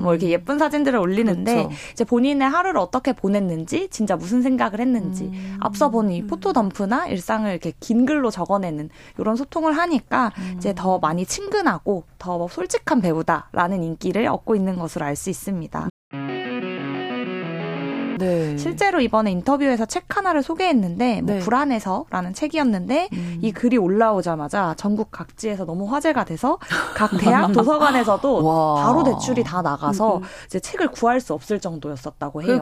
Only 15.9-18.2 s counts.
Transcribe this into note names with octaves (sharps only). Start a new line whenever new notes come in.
C#3
F#4
B3
F#3
C#3
F#4
B3
F#3
E3
G#4
C#4
A#3